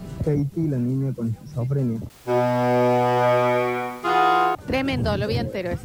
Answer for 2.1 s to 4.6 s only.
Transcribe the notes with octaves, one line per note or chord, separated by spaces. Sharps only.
B2
E3 F4 F#4 G#4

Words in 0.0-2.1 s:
Katie, la niña con esquizofrenia.